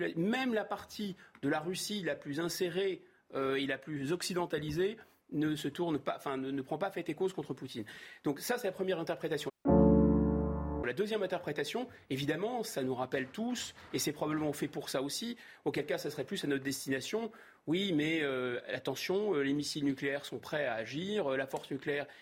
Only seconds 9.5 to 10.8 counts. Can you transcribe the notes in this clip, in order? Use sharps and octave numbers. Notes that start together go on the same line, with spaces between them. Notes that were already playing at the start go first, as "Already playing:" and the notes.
D2 D3 F3 A3 C#4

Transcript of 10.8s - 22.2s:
La deuxième interprétation, évidemment, ça nous rappelle tous, et c'est probablement fait pour ça aussi, auquel cas ça serait plus à notre destination. Oui, mais euh, attention, euh, les missiles nucléaires sont prêts à agir, la force nucléaire